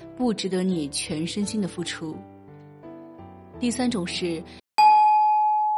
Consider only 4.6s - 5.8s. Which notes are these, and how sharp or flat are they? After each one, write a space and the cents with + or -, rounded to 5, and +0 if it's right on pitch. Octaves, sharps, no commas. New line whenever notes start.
G#5 +40